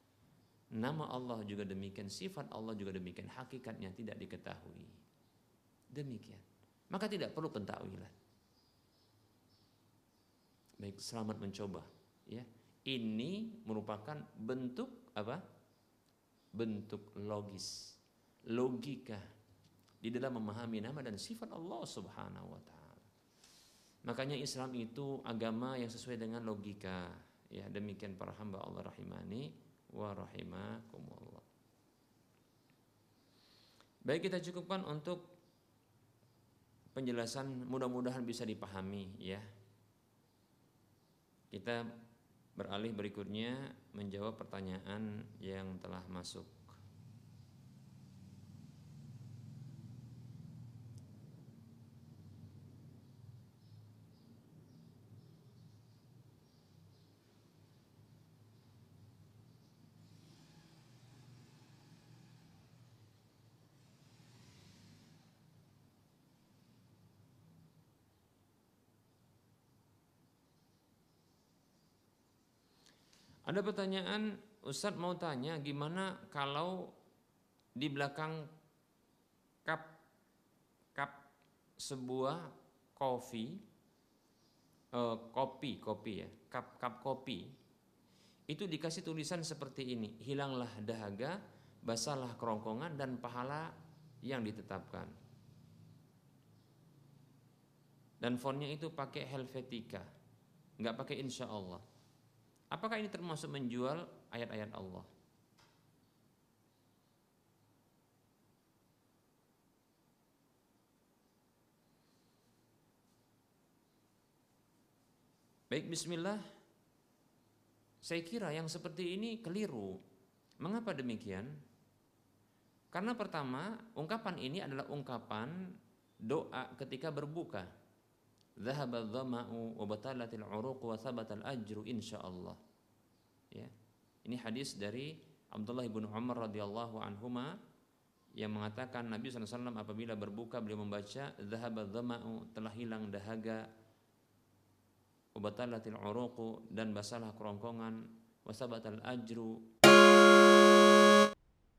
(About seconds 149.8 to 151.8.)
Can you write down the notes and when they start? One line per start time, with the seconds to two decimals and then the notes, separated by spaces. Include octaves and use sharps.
149.84 G#3 F4 C#5